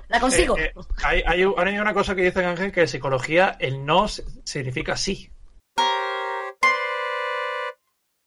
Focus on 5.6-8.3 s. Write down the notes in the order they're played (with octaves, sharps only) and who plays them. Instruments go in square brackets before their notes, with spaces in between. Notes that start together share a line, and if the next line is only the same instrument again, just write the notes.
[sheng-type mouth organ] G4 C5 C#5 [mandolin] A#4
[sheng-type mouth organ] B4 C5 D5 [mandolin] C6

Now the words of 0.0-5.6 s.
La consigo. Eh, eh, hay, hay, hay una cosa que dice Ángel que en psicología el no significa sí.